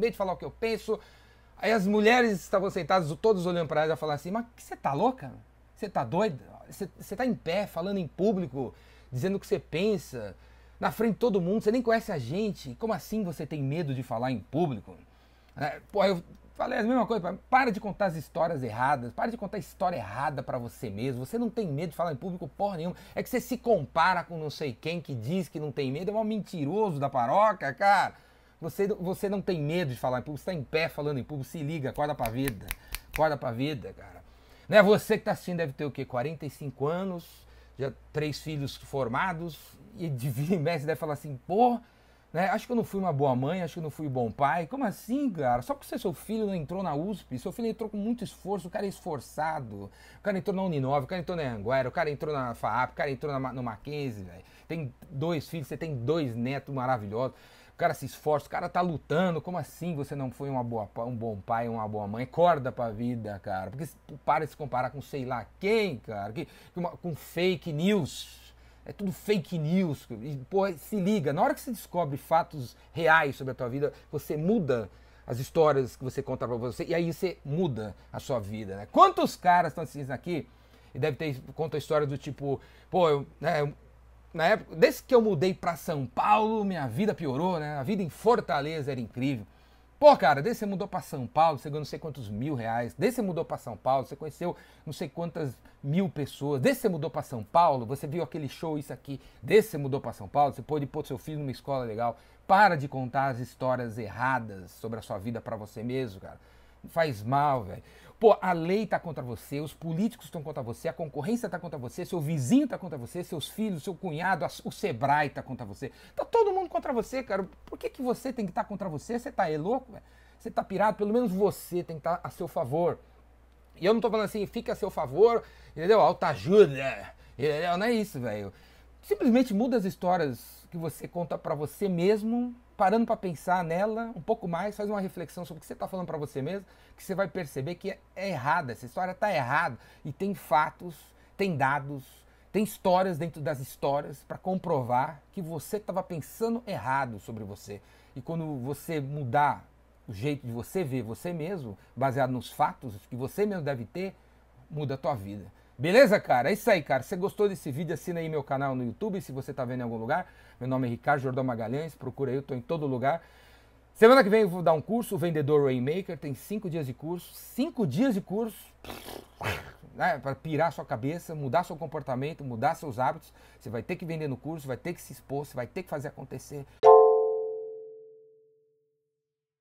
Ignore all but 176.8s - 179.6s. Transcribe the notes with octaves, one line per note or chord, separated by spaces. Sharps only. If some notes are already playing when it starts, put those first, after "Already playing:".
A4 C5 F5 F#5 A5 C6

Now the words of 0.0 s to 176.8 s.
medo de falar o que eu penso. Aí as mulheres estavam sentadas, todos olhando para ela e falaram assim: Mas você tá louca? Você tá doida? Você, você tá em pé, falando em público, dizendo o que você pensa, na frente de todo mundo, você nem conhece a gente. Como assim você tem medo de falar em público? É, pô, eu falei a mesma coisa, para de contar as histórias erradas, para de contar história errada para você mesmo. Você não tem medo de falar em público porra nenhuma. É que você se compara com não sei quem que diz que não tem medo, é um mentiroso da paróquia, cara. Você, você não tem medo de falar em público, você está em pé falando em público, se liga, acorda pra vida. Acorda pra vida, cara. Né? Você que tá assistindo deve ter o quê? 45 anos, já três filhos formados, e de vida em deve falar assim, porra né? Acho que eu não fui uma boa mãe, acho que eu não fui um bom pai. Como assim, cara? Só porque seu filho não entrou na USP, seu filho entrou com muito esforço, o cara é esforçado. O cara entrou na Uninove, o cara entrou na Anguera, o cara entrou na FAAP, o cara entrou na, no Mackenzie, velho. Tem dois filhos, você tem dois netos maravilhosos. O cara se esforça, o cara tá lutando. Como assim você não foi uma boa, um bom pai, uma boa mãe? Acorda pra vida, cara. Porque para de se comparar com sei lá quem, cara. Que, com fake news é tudo fake news. E, pô, se liga, na hora que você descobre fatos reais sobre a tua vida, você muda as histórias que você conta para você e aí você muda a sua vida, né? Quantos caras estão assistindo aqui e deve ter conta história do tipo, pô, eu, né, na época, desde que eu mudei para São Paulo, minha vida piorou, né? A vida em Fortaleza era incrível. Pô, cara, desde você mudou para São Paulo, você ganhou não sei quantos mil reais. Desde você mudou para São Paulo, você conheceu não sei quantas mil pessoas. Desde você mudou para São Paulo, você viu aquele show, isso aqui. Desde você mudou para São Paulo, você pôde pôr seu filho numa escola legal. Para de contar as histórias erradas sobre a sua vida para você mesmo, cara. Faz mal, velho. Pô, a lei tá contra você, os políticos estão contra você, a concorrência tá contra você, seu vizinho tá contra você, seus filhos, seu cunhado, o Sebrae tá contra você. Tá todo mundo contra você, cara. Por que, que você tem que estar tá contra você? Você tá é louco, velho? Você tá pirado? Pelo menos você tem que estar tá a seu favor. E eu não tô falando assim, fica a seu favor, entendeu? Alta ajuda. Entendeu? Não é isso, velho. Simplesmente muda as histórias que você conta para você mesmo parando para pensar nela um pouco mais, faz uma reflexão sobre o que você está falando para você mesmo, que você vai perceber que é, errada, essa história está errada e tem fatos, tem dados, tem histórias dentro das histórias para comprovar que você estava pensando errado sobre você. E quando você mudar o jeito de você ver você mesmo, baseado nos fatos que você mesmo deve ter, muda a tua vida. Beleza, cara? É isso aí, cara. Se você gostou desse vídeo, assina aí meu canal no YouTube, se você está vendo em algum lugar. Meu nome é Ricardo Jordão Magalhães, procura aí, eu estou em todo lugar. Semana que vem eu vou dar um curso, o Vendedor Rainmaker, tem cinco dias de curso. Cinco dias de curso né, para pirar sua cabeça, mudar seu comportamento, mudar seus hábitos. Você vai ter que vender no curso, vai ter que se expor, você vai ter que fazer acontecer.